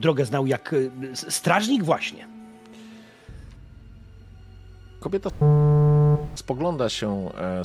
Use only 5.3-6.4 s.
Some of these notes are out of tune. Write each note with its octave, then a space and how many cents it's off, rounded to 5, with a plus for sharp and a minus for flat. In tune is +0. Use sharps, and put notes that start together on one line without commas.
D3 +15